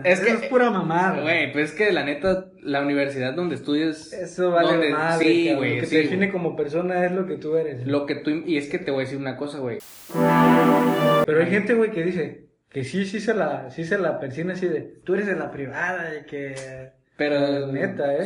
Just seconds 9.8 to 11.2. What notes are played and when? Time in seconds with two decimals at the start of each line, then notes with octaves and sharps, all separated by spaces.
10.13 E3 G3 B3 D4
10.93 D#3 D5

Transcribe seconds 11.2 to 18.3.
Pero hay gente, güey, que dice que sí, sí se la, sí se la persina así de, tú eres de la privada y que... Pero, Neta, ¿eh?